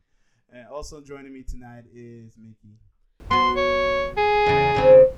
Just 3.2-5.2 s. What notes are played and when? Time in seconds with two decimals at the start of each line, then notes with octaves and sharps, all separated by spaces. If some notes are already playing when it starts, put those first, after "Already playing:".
3.31 B3 F#4 C6
3.56 C#5
4.17 G#4
4.46 E2 C#3
4.75 D#2 C#3 C4